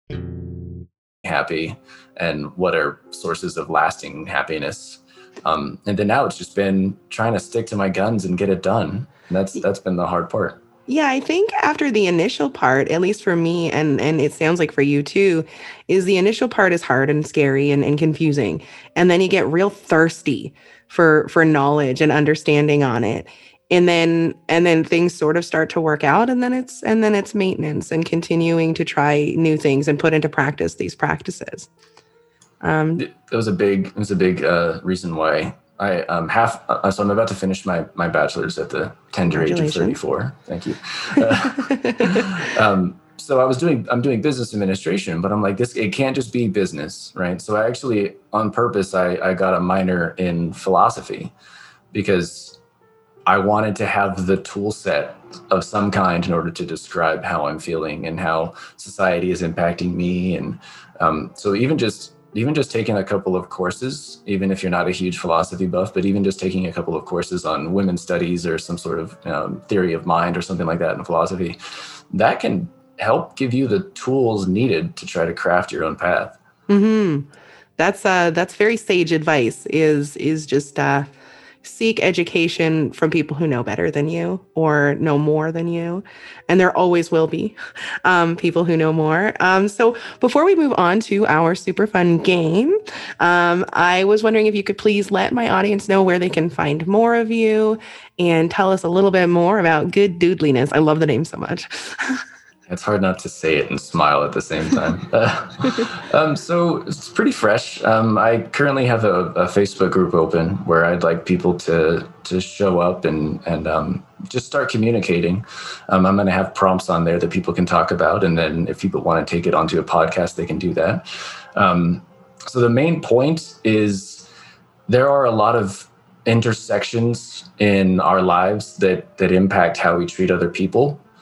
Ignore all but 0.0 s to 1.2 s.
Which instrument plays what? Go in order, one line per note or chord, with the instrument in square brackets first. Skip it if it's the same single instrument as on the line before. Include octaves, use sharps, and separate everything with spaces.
[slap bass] F2 B2 D3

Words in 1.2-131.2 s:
happy and what are sources of lasting happiness. Um, and then now it's just been trying to stick to my guns and get it done. And that's that's been the hard part. Yeah, I think after the initial part, at least for me, and and it sounds like for you too, is the initial part is hard and scary and, and confusing. And then you get real thirsty for for knowledge and understanding on it. And then and then things sort of start to work out and then it's and then it's maintenance and continuing to try new things and put into practice these practices. Um It it was a big it was a big uh, reason why I um half uh, so I'm about to finish my my bachelor's at the tender age of 34. Thank you. Uh, um, so I was doing I'm doing business administration, but I'm like this it can't just be business, right? So I actually on purpose I I got a minor in philosophy because I wanted to have the tool set of some kind in order to describe how I'm feeling and how society is impacting me and um, so even just even just taking a couple of courses, even if you're not a huge philosophy buff, but even just taking a couple of courses on women's studies or some sort of um, theory of mind or something like that in philosophy, that can help give you the tools needed to try to craft your own path. hmm That's uh that's very sage advice is is just uh seek education from people who know better than you or know more than you. And there always will be um, people who know more. Um, so before we move on to our super fun game, um, I was wondering if you could please let my audience know where they can find more of you and tell us a little bit more about Good Dudelyness. I love the name so much. It's hard not to say it and smile at the same time. Uh, um, so it's pretty fresh. Um, I currently have a, a Facebook group open where I'd like people to to show up and and um, just start communicating. Um, I'm going to have prompts on there that people can talk about, and then if people want to take it onto a podcast, they can do that. Um, so the main point is there are a lot of intersections in our lives that that impact how we treat other people,